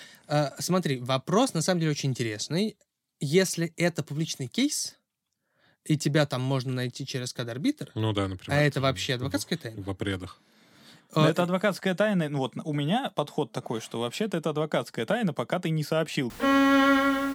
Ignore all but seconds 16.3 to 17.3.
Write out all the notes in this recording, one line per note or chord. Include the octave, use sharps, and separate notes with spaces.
C#4